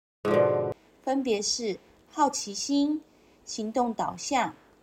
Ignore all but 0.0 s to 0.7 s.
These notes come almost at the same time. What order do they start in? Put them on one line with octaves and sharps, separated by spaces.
G#2 F3 D3 B2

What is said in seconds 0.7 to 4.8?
分别是好奇心、行动导向、